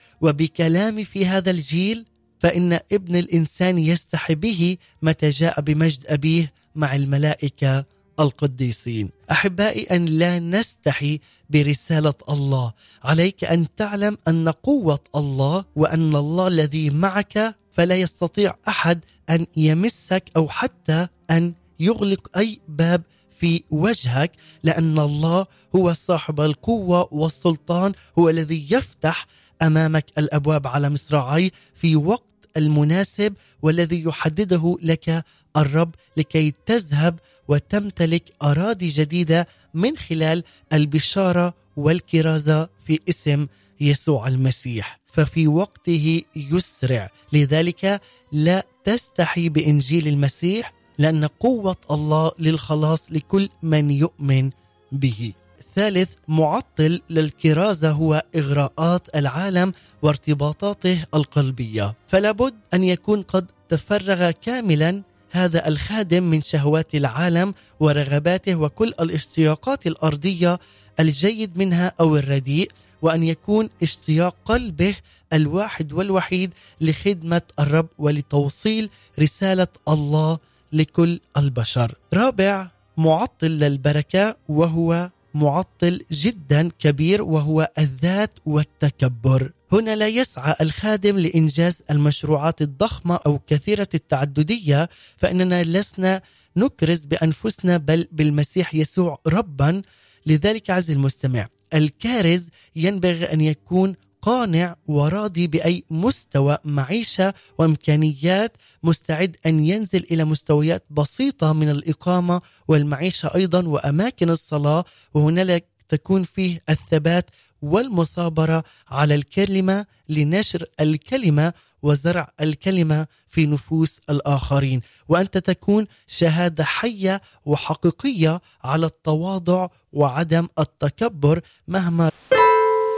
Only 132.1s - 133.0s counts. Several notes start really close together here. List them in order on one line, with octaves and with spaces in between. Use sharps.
C5 A4 B5